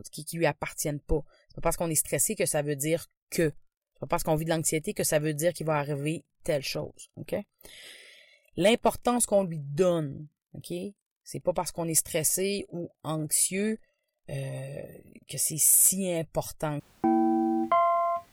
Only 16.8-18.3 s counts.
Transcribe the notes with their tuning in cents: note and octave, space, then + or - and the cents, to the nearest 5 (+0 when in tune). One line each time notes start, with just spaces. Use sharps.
A#3 -5 E4 +0 G5 -25
F5 -40 C6 +0